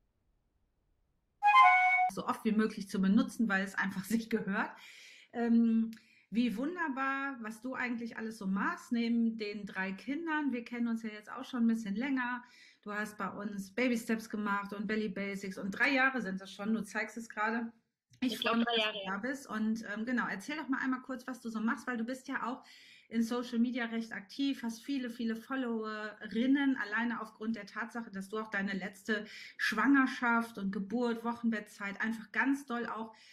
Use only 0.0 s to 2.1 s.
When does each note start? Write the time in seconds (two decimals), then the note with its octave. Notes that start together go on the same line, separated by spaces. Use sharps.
1.43 G#5
1.52 C6
1.62 F#5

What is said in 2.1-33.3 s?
so oft wie möglich zu benutzen, weil es einfach sich gehört. Ähm, wie wunderbar, was du eigentlich alles so machst, neben den drei Kindern. Wir kennen uns ja jetzt auch schon ein bisschen länger. Du hast bei uns Baby Steps gemacht und Belly Basics und drei Jahre sind das schon. Du zeigst es gerade. Ich, freue mich, dass du da bist. Und ähm, genau, erzähl doch mal einmal kurz, was du so machst, weil du bist ja auch in Social Media recht aktiv, hast viele, viele Followerinnen, alleine aufgrund der Tatsache, dass du auch deine letzte Schwangerschaft und Geburt, Wochenbettzeit einfach ganz doll auch